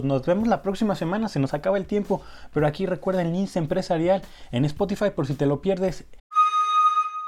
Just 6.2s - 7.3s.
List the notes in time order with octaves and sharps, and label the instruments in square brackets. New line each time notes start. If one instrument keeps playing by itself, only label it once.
[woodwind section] D#6